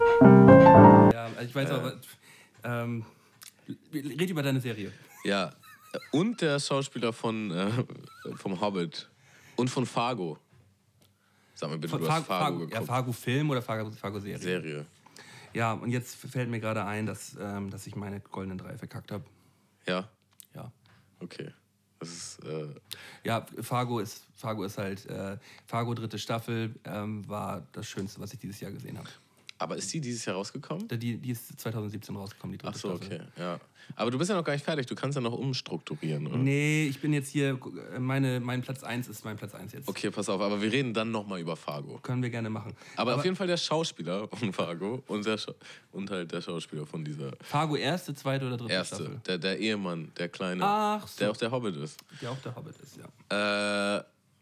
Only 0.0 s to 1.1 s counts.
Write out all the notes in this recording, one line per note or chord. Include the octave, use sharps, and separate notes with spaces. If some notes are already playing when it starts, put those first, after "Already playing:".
Already playing: A#4
C3 G3
A1 C5
A5
A2 G3 D4
A#5